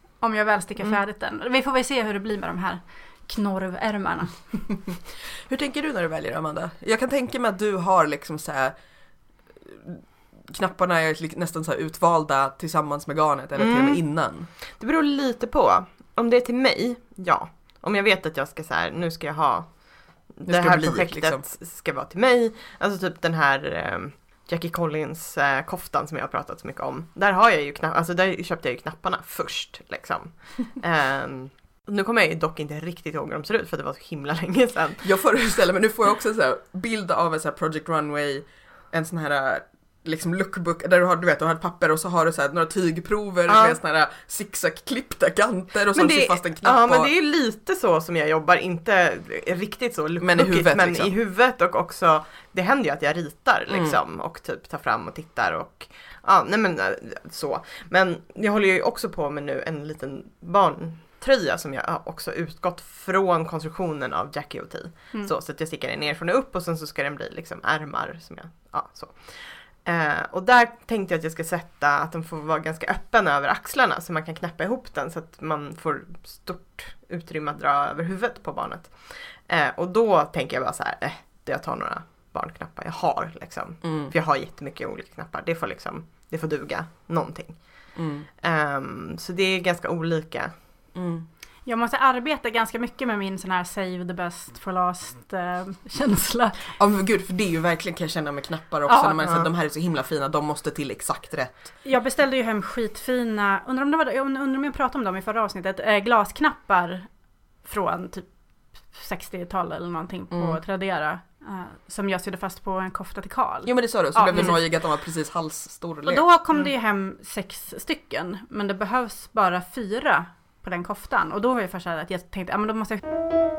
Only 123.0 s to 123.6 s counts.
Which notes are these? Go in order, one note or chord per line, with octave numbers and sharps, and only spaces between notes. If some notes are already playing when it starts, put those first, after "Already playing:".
D#4
E4
E4
D#4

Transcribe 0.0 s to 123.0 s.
Om jag väl stickar Mm. färdigt den. Vi får väl se hur det blir med de här knorvärmarna. Hur tänker du när du väljer Amanda? Jag kan tänka mig att du har liksom så här knapparna är nästan så här utvalda tillsammans med garnet eller till och med Mm. innan. Det beror lite på. Om det är till mig, ja. Om jag vet att jag ska så här, nu ska jag ha det, här bli, projektet liksom. ska vara till mig. Alltså typ den här eh, Jackie Collins eh, koftan som jag har pratat så mycket om. Där har jag ju knapp, alltså där köpte jag ju knapparna först liksom. Ehm, nu kommer jag ju dock inte riktigt ihåg hur de ser ut för det var så himla länge sedan. Jag föreställer mig, nu får jag också så här bild av en så här Project Runway, en sån här äh, liksom lookbook där du har, du vet, du har ett papper och så har du så här några tygprover Ja. med såna här zigzag-klippta kanter och så sytt fast en knapp ja, men och- det är lite så som jag jobbar, inte riktigt så Men i huvudet, men liksom. i huvudet och också, det händer ju att jag ritar Mm. liksom och typ tar fram och tittar och ja, nej men äh, så. Men jag håller ju också på med nu en liten barntröja som jag har också utgått från konstruktionen av Jackie och T. Mm. Så, så att jag stickar den nerifrån och upp och sen så ska den bli liksom ärmar som jag, ja så. Eh, och där tänkte jag att jag ska sätta att den får vara ganska öppen över axlarna så man kan knäppa ihop den så att man får stort utrymme att dra över huvudet på barnet. Eh, och då tänker jag bara så här, eh, jag tar några barnknappar jag har liksom. Mm, För jag har jättemycket olika knappar, det får liksom, det får duga någonting. mm, Ehm, så det är ganska olika. Mm. Jag måste arbeta ganska mycket med min sån här save the best for last eh, känsla. Ja men gud, för det är ju verkligen kan jag känna med knappar också, Ja. när man säger Ja. att de här är så himla fina, de måste till exakt rätt. Jag beställde ju hem skitfina, undrar om, det var, jag undrar om jag pratade om dem i förra avsnittet, eh, glasknappar från typ 60-tal eller någonting på Mm. Tradera. eh, som jag sydde fast på en kofta till Karl. Jo men det sa du, så Ja, blev du precis. nojig att de var precis halsstorlek. Och då kom Mm. det ju hem sex stycken, men det behövs bara fyra på den koftan. Och då var jag först så här att jag tänkte, ja men då måste jag